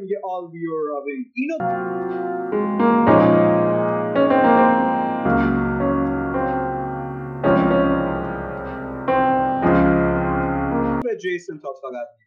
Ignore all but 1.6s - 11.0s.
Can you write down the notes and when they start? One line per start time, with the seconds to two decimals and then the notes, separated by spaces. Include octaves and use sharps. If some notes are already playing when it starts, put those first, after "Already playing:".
Already playing: C3 F#3 A#3 F4
2.52 G#3
2.80 A#3
3.07 A#2 F3 G#3 C#4 D#4
4.16 C#4
4.30 C4
4.44 A#3
4.57 C4
5.25 C#2 C#3 F#3 A#3
5.80 C#4
6.34 C4
7.43 C2 C3 F3 G#3 C#4
7.71 C#4
9.08 C4
9.62 C#2 C#3 F3 G#3
10.16 C4
10.71 A#3